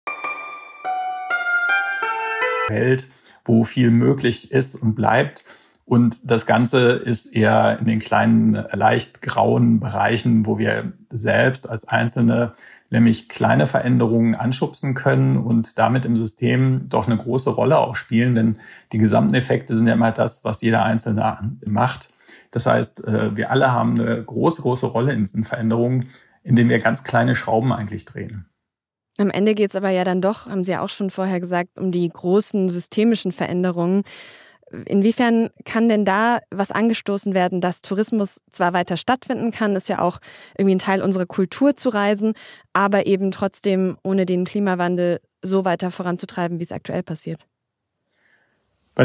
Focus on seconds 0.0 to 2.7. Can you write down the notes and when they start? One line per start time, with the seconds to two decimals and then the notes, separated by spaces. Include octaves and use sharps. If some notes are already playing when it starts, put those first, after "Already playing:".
0.07 D6
0.24 D6
0.85 F#5
1.30 F5
1.69 G5
2.02 A4
2.41 B4